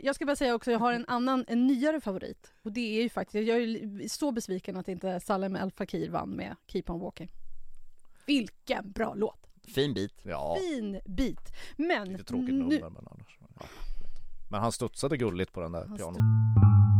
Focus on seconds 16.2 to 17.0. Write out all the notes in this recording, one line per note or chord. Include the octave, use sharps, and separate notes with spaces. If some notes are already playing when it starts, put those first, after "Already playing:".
Already playing: A2
G2
G#2